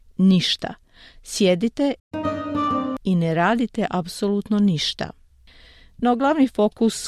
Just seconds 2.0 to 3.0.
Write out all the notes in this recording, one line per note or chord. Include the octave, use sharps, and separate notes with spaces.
D#4
D4 D#5
D4 D5
C4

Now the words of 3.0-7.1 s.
i ne radite apsolutno ništa. No glavni fokus,